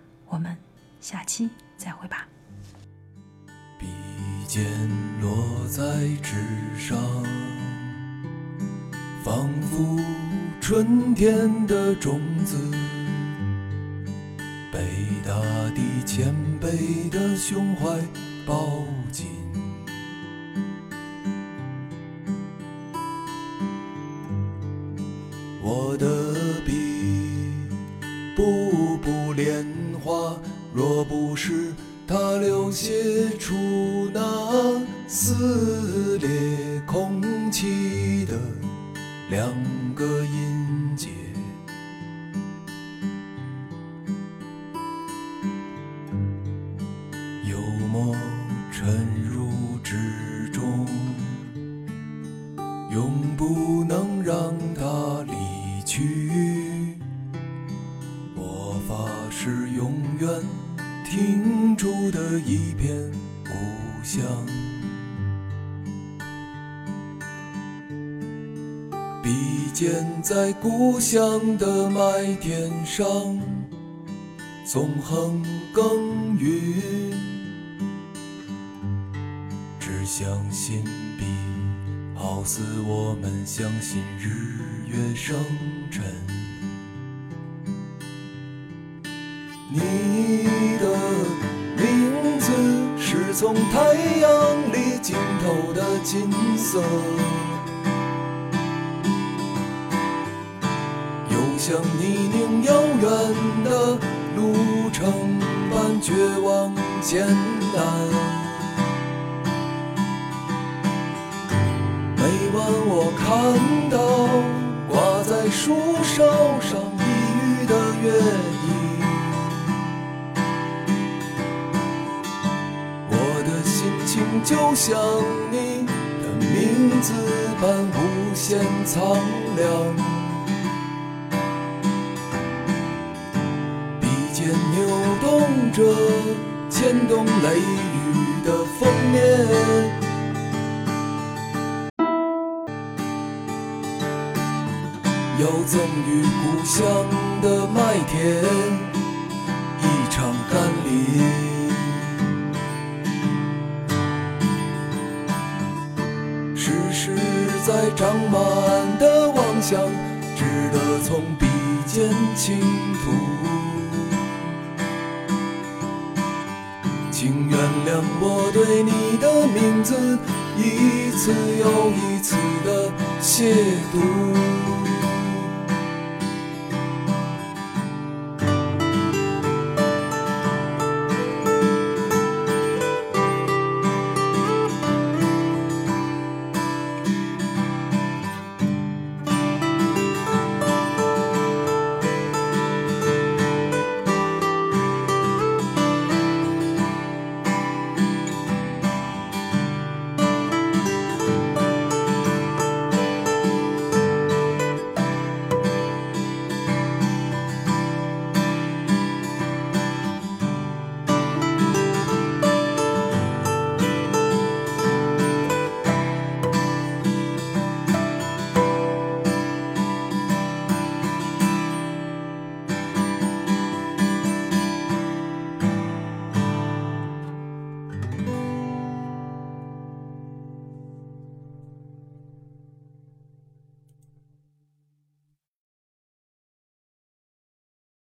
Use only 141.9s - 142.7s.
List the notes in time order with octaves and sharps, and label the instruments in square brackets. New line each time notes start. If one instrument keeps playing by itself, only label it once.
[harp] E4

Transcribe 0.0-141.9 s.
我们下期再会吧。笔尖落在纸上。仿佛春天的种子，被大地谦卑的胸怀抱紧。我的笔，步步莲花，若不是它流泻出那撕裂空气的。两个音节，幽默沉入纸中，永不能让它离去。我发誓永远停住的一片故乡。笔尖在故乡的麦田上纵横耕耘，只相信笔，好似我们相信日月生辰。你的名字是从太阳里尽头的金色，像泥泞遥远的路程般绝望艰难。每晚我看到挂在树梢上抑郁的月影，我的心情就像你的名字般无限苍凉。着牵动雷雨的封面。